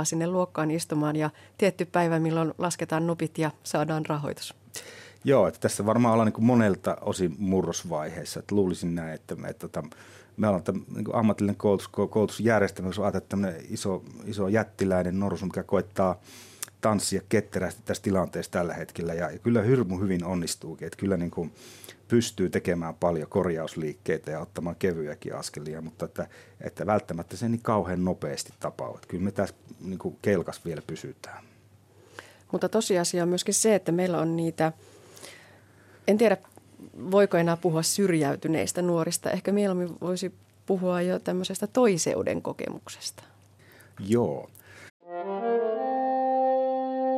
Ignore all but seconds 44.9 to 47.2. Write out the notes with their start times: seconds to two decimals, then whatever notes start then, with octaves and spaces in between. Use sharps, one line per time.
45.03 F3
45.20 G3
45.37 A#3
45.55 A3
45.72 C4